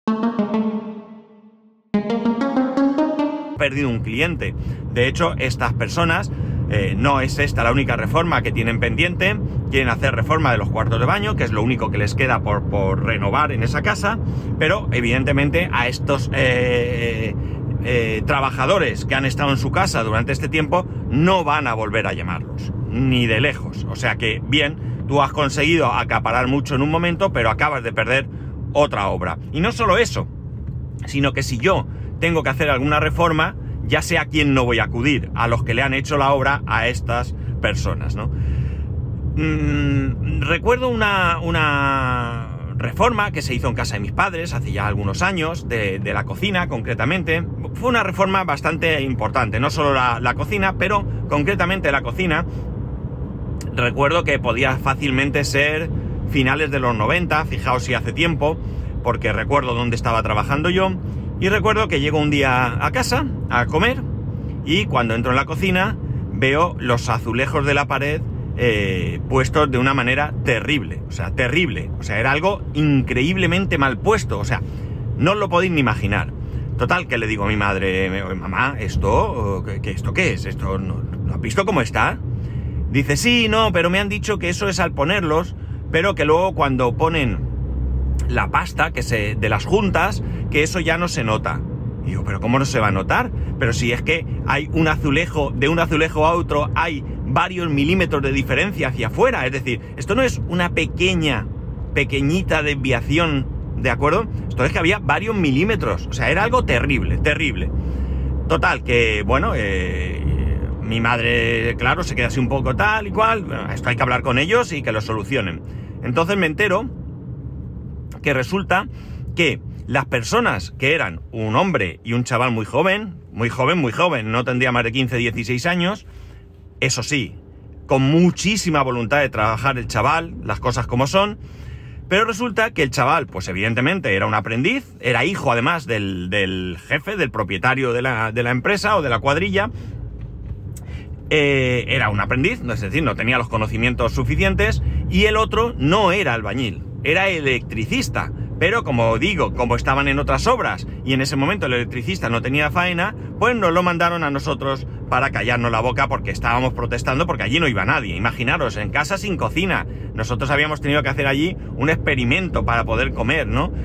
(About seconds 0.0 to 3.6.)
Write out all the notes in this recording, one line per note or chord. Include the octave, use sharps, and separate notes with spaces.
A3
A#3
G#3
A3
G#3
A#3
A#3
C#4
C4
C#4
D#4
D4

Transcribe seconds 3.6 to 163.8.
perdido un cliente. De hecho, estas personas, eh, no es esta la única reforma que tienen pendiente, quieren hacer reforma de los cuartos de baño, que es lo único que les queda por, renovar en esa casa, pero evidentemente a estos eh, eh, trabajadores que han estado en su casa durante este tiempo no van a volver a llamarlos, ni de lejos. O sea que, bien, tú has conseguido acaparar mucho en un momento, pero acabas de perder otra obra. Y no solo eso, sino que si yo tengo que hacer alguna reforma, ya sé a quién no voy a acudir, a los que le han hecho la obra a estas personas, ¿no? Mm, recuerdo una, una reforma que se hizo en casa de mis padres hace ya algunos años, de, la cocina concretamente. Fue una reforma bastante importante, no solo la, la cocina, pero concretamente la cocina. Recuerdo que podía fácilmente ser finales de los 90, fijaos si hace tiempo, porque recuerdo dónde estaba trabajando yo, y recuerdo que llego un día a casa a comer, y cuando entro en la cocina veo los azulejos de la pared eh, puestos de una manera terrible, o sea, terrible, o sea, era algo increíblemente mal puesto, o sea, no lo podéis ni imaginar. Total, que le digo a mi madre, mamá, ¿esto qué, esto qué es? ¿Esto no, ¿no has visto cómo está? Dice, sí, no, pero me han dicho que eso es al ponerlos, pero que luego cuando ponen la pasta que se, de las juntas, que eso ya no se nota. Y digo, pero ¿cómo no se va a notar? Pero si es que hay un azulejo, de un azulejo a otro hay varios milímetros de diferencia hacia afuera. Es decir, esto no es una pequeña, pequeñita desviación, ¿de acuerdo? Esto es que había varios milímetros. O sea, era algo terrible, terrible. Total, que bueno, eh, mi madre, claro, se queda así un poco tal y cual. esto hay que hablar con ellos y que lo solucionen. Entonces me entero que resulta que las personas que eran un hombre y un chaval muy joven, muy joven, muy joven, no tendría más de 15, 16 años, eso sí, con muchísima voluntad de trabajar el chaval, las cosas como son, pero resulta que el chaval, pues evidentemente era un aprendiz, era hijo además del, jefe, del propietario de la, de la empresa o de la cuadrilla, eh, era un aprendiz, es decir, no tenía los conocimientos suficientes, y el otro no era albañil, era electricista. Pero como digo, como estaban en otras obras y en ese momento el electricista no tenía faena, pues nos lo mandaron a nosotros para callarnos la boca porque estábamos protestando porque allí no iba nadie. Imaginaros, en casa sin cocina. Nosotros habíamos tenido que hacer allí un experimento para poder comer, ¿no?